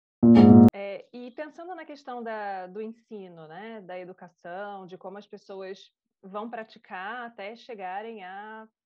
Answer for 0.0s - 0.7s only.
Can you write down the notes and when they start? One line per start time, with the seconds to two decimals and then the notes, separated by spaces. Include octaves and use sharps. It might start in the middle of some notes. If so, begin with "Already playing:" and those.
0.23 A#2
0.36 G#2
0.50 A#2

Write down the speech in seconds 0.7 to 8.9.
É, e pensando na questão da, do ensino, né, da educação, de como as pessoas vão praticar até chegarem a